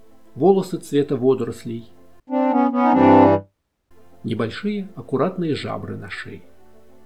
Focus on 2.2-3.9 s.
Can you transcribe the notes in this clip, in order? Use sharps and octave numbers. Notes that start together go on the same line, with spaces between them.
C4 D4
B3 C#4
B3 C#4
D#4
G2 E3 G3 C4 D4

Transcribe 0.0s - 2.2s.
волосы цвета водорослей,